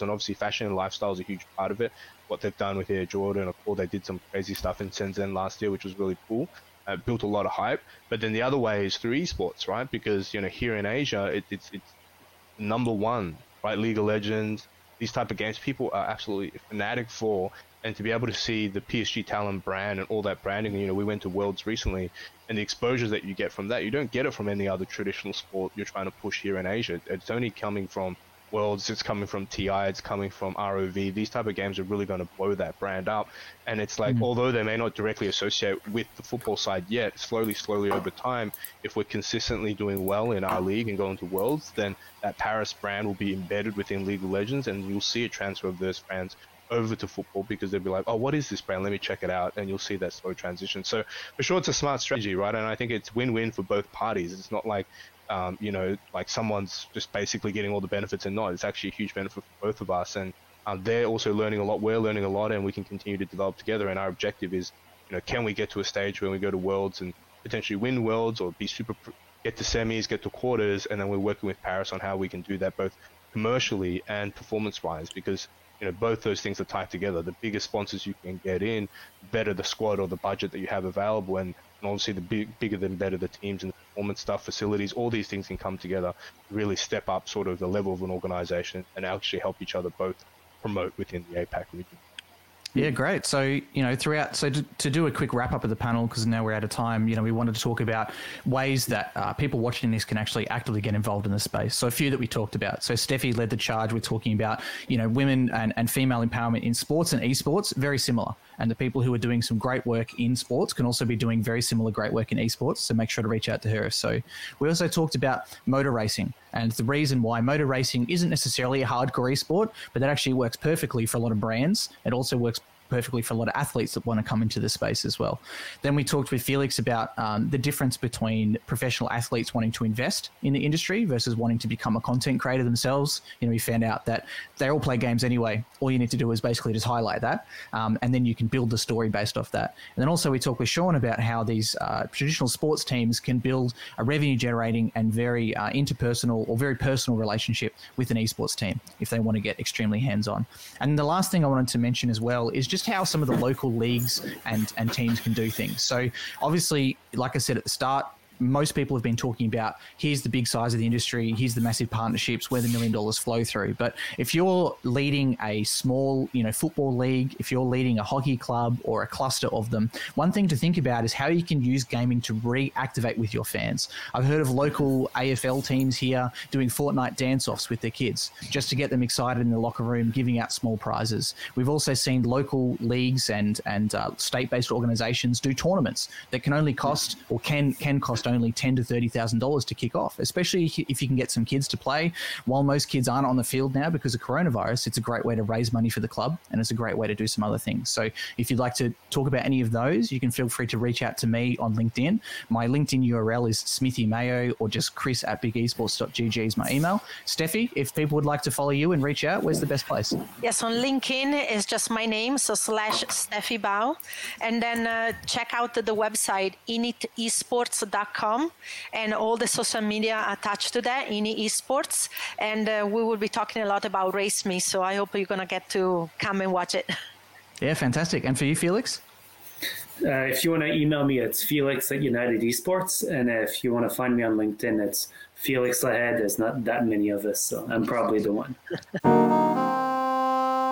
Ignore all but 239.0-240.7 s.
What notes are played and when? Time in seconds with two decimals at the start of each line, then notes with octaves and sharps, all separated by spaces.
239.04 D3 F#3 A#3 D#4
239.30 D#4
239.55 C4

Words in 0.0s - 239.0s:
And obviously, fashion and lifestyle is a huge part of it. What they've done with Air Jordan, of course, they did some crazy stuff in Shenzhen last year, which was really cool. Uh, built a lot of hype. But then the other way is through esports, right? Because you know here in Asia, it, it's it's number one, right? League of Legends, these type of games, people are absolutely fanatic for and to be able to see the PSG Talon brand and all that branding, you know, we went to Worlds recently, and the exposures that you get from that, you don't get it from any other traditional sport you're trying to push here in Asia. It's only coming from Worlds, it's coming from TI, it's coming from ROV. These type of games are really going to blow that brand up. And it's like, mm-hmm. although they may not directly associate with the football side yet, slowly, slowly over time, if we're consistently doing well in our league and going to Worlds, then that Paris brand will be embedded within League of Legends, and you'll see a transfer of those fans over to football because they'll be like, oh, what is this brand? Let me check it out. And you'll see that slow transition. So for sure, it's a smart strategy, right? And I think it's win-win for both parties. It's not like, um, you know, like someone's just basically getting all the benefits and not. It's actually a huge benefit for both of us. And um, they're also learning a lot. We're learning a lot, and we can continue to develop together. And our objective is, you know, can we get to a stage where we go to Worlds and potentially win Worlds or be super, get to semis, get to quarters, and then we're working with Paris on how we can do that both commercially and performance-wise because you know both those things are tied together. The bigger sponsors you can get in, better the squad or the budget that you have available, and, and obviously the big, bigger than better the teams and the performance stuff, facilities, all these things can come together, really step up sort of the level of an organization and actually help each other both promote within the APAC region. Yeah, great. So, you know, throughout, so to, to do a quick wrap up of the panel, because now we're out of time, you know, we wanted to talk about ways that uh, people watching this can actually actively get involved in the space. So, a few that we talked about. So, Stefy led the charge with talking about, you know, women and, and female empowerment in sports and esports, very similar. And the people who are doing some great work in sports can also be doing very similar great work in esports. So, make sure to reach out to her. So, we also talked about motor racing and the reason why motor racing isn't necessarily a hardcore esport, but that actually works perfectly for a lot of brands. It also works perfectly for a lot of athletes that want to come into the space as well. Then we talked with Felix about um, the difference between professional athletes wanting to invest in the industry versus wanting to become a content creator themselves. You know, we found out that they all play games anyway. All you need to do is basically just highlight that, um, and then you can build the story based off that. And then also we talked with Sean about how these uh, traditional sports teams can build a revenue generating and very uh, interpersonal or very personal relationship with an esports team if they want to get extremely hands on. And the last thing I wanted to mention as well is just just how some of the local leagues and, and teams can do things. So, obviously, like I said at the start, most people have been talking about here's the big size of the industry, here's the massive partnerships where the million dollars flow through. But if you're leading a small, you know, football league, if you're leading a hockey club or a cluster of them, one thing to think about is how you can use gaming to reactivate with your fans. I've heard of local AFL teams here doing Fortnite dance offs with their kids just to get them excited in the locker room, giving out small prizes. We've also seen local leagues and and uh, state based organizations do tournaments that can only cost or can can cost only ten to thirty thousand dollars to kick off. Especially if you can get some kids to play. While most kids aren't on the field now because of coronavirus, it's a great way to raise money for the club and it's a great way to do some other things. So if you'd like to talk about any of those, you can feel free to reach out to me on LinkedIn. My LinkedIn URL is Smithy Mayo or just Chris at bigesports.gg is my email. Stefy, if people would like to follow you and reach out, where's the best place? Yes, on LinkedIn is just my name, so slash Stefy Bau. And then uh, check out the, the website initesports.com and all the social media attached to that in esports. And uh, we will be talking a lot about Race Me. So I hope you're going to get to come and watch it. Yeah, fantastic. And for you, Felix? Uh, if you want to email me, it's felix at United Esports. And if you want to find me on LinkedIn, it's Felix Lahead. There's not that many of us, so I'm probably the one.